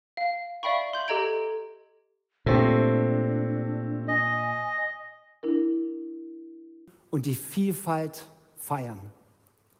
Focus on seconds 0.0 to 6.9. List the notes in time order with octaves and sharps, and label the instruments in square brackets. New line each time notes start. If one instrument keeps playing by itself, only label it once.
[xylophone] F5
D5 E5 F5 G5 B5 C#6
C6 G6 F#7
G4 A4 D#5 A#5 G#6 D7
[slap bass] A#2 [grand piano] A3 C4 G4 [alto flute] D4
[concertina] D#5 [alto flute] G#5
[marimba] D4 E4 A#4